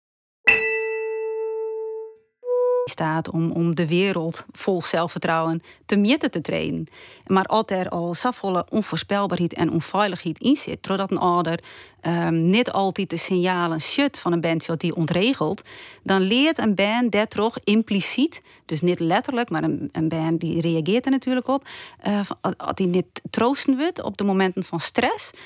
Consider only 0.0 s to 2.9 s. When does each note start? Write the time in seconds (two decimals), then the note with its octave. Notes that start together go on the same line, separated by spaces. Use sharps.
0.47 A4 B6 E7
2.45 B4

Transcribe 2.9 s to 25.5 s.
staat om, om de wereld vol zelfvertrouwen te meten te trainen. Maar als er al zoveel onvoorspelbaarheid en onveiligheid in zit, doordat een ouder um, niet altijd de signalen shut van een band wat die ontregelt, dan leert een band dat toch impliciet, dus niet letterlijk, maar een, een band die reageert er natuurlijk op, uh, als die niet troosten wordt op de momenten van stress,